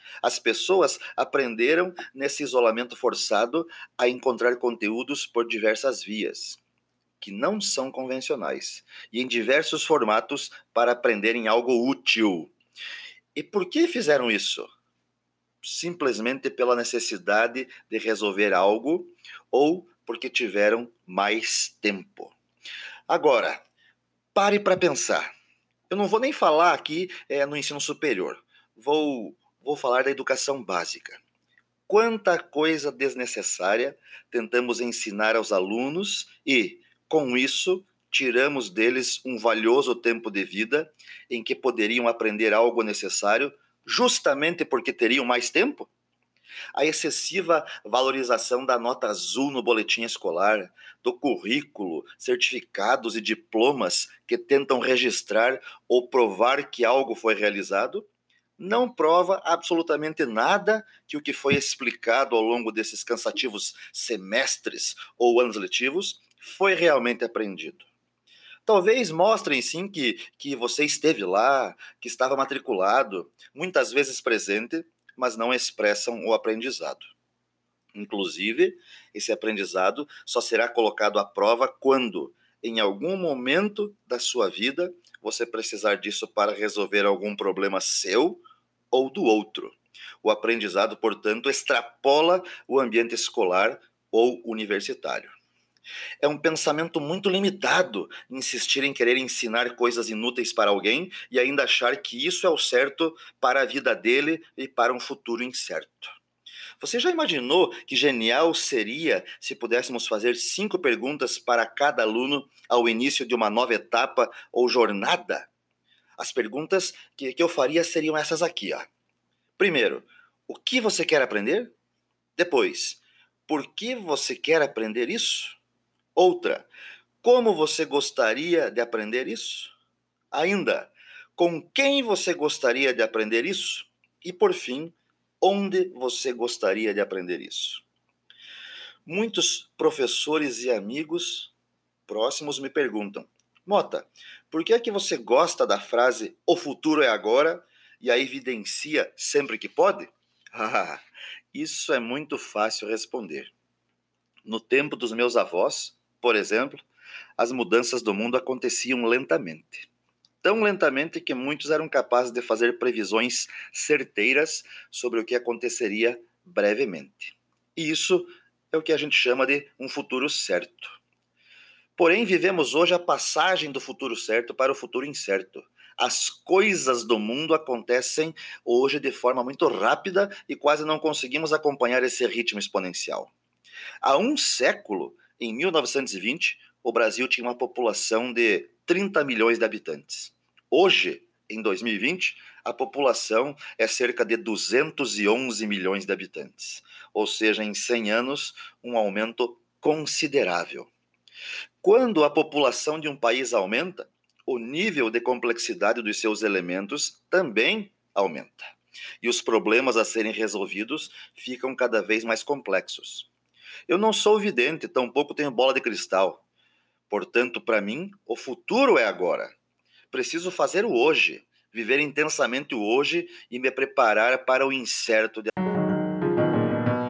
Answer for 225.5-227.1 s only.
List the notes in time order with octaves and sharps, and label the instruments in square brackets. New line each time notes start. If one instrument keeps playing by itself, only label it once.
[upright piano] F#3
G#3
D#3 F#3
D#3 F#3
C#3 F3
B2 D#3
A#2 C#3
B2
B2